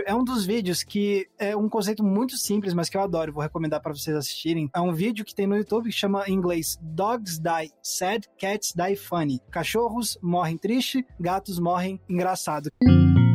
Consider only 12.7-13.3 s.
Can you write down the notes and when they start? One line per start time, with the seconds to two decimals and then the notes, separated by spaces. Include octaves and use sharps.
12.82 B3
12.86 F#2 D3 F3 C4
13.16 A#2 F3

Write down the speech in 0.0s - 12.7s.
É um dos vídeos que é um conceito muito simples, mas que eu adoro. Vou recomendar pra vocês assistirem. É um vídeo que tem no YouTube que chama em inglês Dogs Die Sad, Cats Die Funny. Cachorros morrem triste, gatos morrem engraçado.